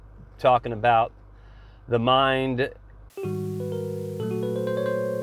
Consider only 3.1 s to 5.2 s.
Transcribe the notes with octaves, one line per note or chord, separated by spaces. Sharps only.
G4
G#2 D#3 G3 F#4
B4
A#4
A#2 F#3 A3 A4
F#4
B4
C5
C5
C#5
C5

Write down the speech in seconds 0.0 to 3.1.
talking about the mind